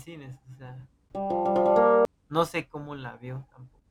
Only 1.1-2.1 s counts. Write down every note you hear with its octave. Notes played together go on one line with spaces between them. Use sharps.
G3
F3
G3
F3
G3
A#3